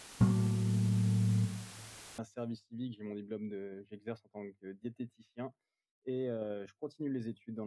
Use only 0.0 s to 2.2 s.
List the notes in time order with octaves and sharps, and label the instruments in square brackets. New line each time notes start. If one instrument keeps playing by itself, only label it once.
[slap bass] A2 F#3 A3 A#3